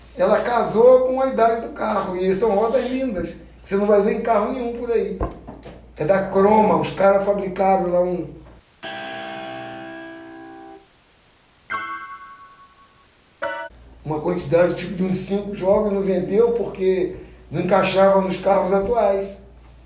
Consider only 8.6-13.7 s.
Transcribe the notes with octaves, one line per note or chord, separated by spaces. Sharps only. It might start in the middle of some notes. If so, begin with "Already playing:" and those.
E4 G4
C#6 E6 F#6 G6 C7
C#5 D5 E5 A#5 F#6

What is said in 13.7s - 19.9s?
uma quantidade tipo de uns cinco jogos, não vendeu porque não encaixava nos carros atuais.